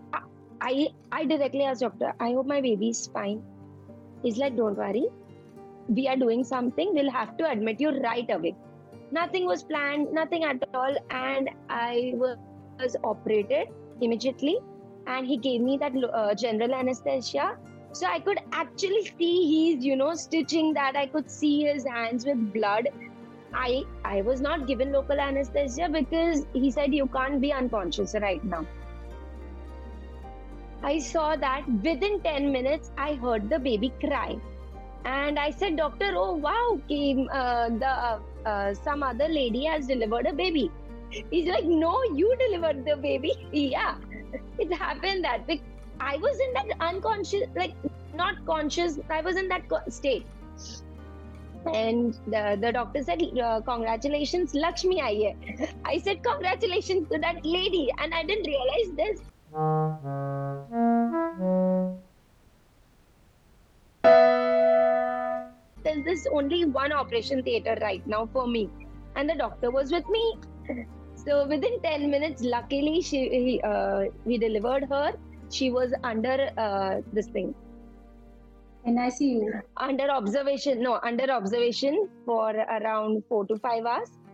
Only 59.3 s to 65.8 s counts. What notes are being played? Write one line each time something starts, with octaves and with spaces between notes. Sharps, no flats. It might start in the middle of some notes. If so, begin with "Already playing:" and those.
D#3
C#3
A#3
E4
F#3
B3 E5 F#5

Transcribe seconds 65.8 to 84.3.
there's this only one operation theater right now for me and the doctor was with me so within 10 minutes, luckily, she uh, we delivered her. She was under uh, this thing. NICU. Under observation. No, under observation for around four to five hours.